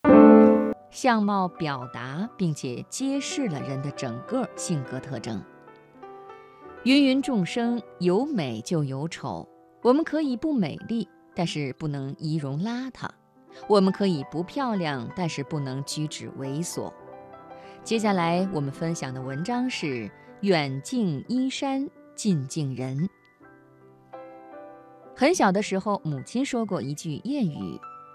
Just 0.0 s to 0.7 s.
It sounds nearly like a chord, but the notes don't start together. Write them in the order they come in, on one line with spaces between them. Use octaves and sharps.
D4 C4 A3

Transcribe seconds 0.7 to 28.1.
相貌表达并且揭示了人的整个性格特征。芸芸众生，有美就有丑。我们可以不美丽，但是不能仪容邋遢；我们可以不漂亮，但是不能举止猥琐。”接下来我们分享的文章是“远近依山，近近人”。很小的时候，母亲说过一句谚语